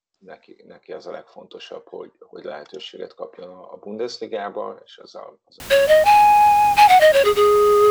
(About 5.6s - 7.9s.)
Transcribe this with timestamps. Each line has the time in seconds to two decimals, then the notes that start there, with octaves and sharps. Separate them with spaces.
5.70 C#5
5.88 D#5
6.05 G#5
6.76 G#5
6.89 F#5
7.00 D#5
7.13 C#5
7.25 G#4
7.36 G#4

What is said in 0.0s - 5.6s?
neki, neki az a legfontosabb, hogy, hogy lehetőséget kapjon a Bundesligába, és az a, az